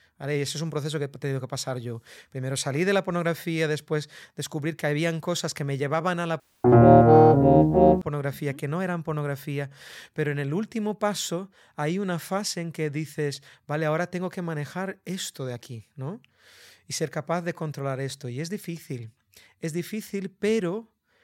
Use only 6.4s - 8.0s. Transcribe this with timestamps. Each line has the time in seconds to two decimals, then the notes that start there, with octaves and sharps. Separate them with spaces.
6.64 B2
6.72 D#2 A#2
7.03 D#3
7.33 D#2 C#3
7.54 D#3
7.65 D#2
7.74 F#3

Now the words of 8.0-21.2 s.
pornografía, que no eran pornografía, pero en el último paso hay una fase en que dices, vale, ahora tengo que manejar esto de aquí, ¿no? Y ser capaz de controlar esto. Y es difícil, es difícil, pero